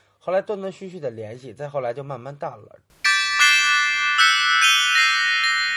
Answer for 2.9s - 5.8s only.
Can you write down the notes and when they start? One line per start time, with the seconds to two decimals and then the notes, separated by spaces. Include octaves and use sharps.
3.04 D6 G6 A6 B6 D7
3.39 D6 F#6 A6 C7 E7 G7
4.18 E6 F#6 G6 B6 C#7
4.61 G6 D#7 F7 G7
4.95 A#6 C7
5.44 A#6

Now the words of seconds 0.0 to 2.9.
后来断断续续的联系，再后来就慢慢淡了。